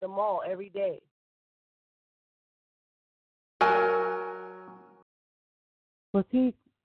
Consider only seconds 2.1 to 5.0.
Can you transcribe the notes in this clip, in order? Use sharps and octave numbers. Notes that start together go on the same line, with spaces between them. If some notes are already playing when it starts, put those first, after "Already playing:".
F#3 A#4 G#5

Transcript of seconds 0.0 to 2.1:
the mall every day.